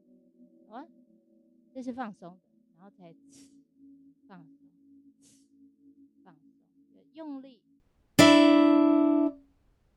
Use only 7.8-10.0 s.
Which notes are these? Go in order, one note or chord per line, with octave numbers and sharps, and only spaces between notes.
D4 E4 E5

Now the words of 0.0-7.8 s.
啊，这是放松的，然后才放松，放松，用力